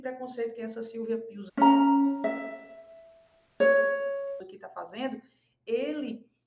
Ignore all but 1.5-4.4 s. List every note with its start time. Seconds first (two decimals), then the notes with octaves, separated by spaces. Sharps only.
1.57 C#4 A#5
2.24 E5
3.60 C#5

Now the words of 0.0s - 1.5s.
preconceito que essa Silvia Pius